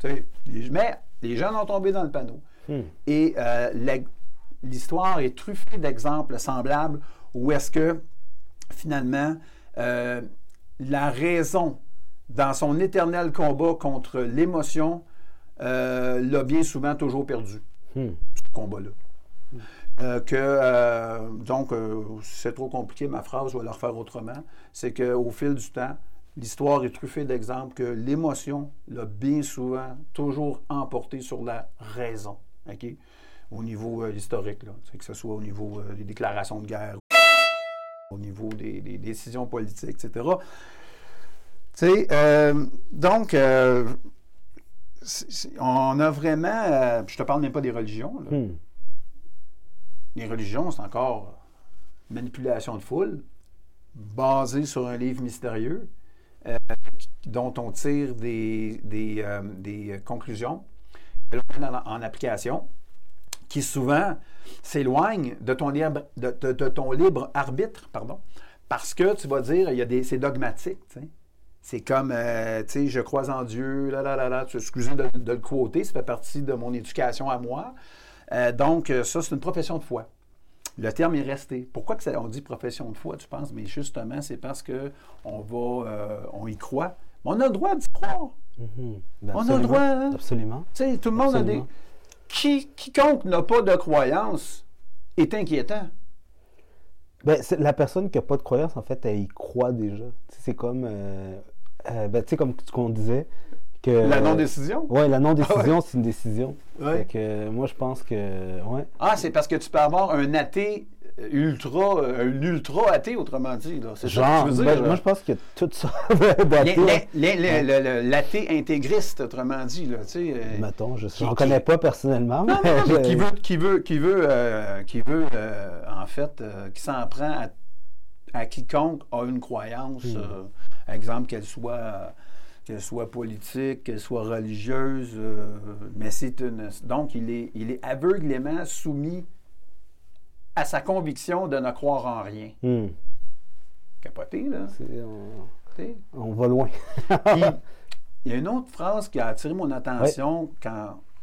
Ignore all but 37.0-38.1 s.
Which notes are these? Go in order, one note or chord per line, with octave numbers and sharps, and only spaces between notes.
E5